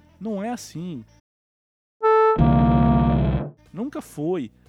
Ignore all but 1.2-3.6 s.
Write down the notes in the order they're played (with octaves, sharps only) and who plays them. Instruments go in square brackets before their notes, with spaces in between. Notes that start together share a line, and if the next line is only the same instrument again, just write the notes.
[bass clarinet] A4
[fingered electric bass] C2 D3 E3 [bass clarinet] A#3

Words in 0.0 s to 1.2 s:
Não é assim.